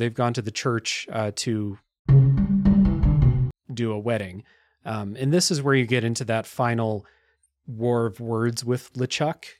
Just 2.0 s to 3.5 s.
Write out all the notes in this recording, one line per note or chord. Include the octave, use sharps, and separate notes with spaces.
C#3
G3
G3
E3
D3
B2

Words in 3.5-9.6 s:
do a wedding. Um, and this is where you get into that final war of words with LeChuck,